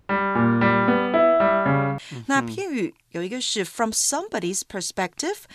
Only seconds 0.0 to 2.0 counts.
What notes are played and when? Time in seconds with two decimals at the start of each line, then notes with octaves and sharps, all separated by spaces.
0.09 G3
0.35 A#2
0.61 G3
0.88 B3
1.14 E4
1.40 G3
1.66 C#3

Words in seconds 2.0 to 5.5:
那片语有一个是 from somebody's perspective，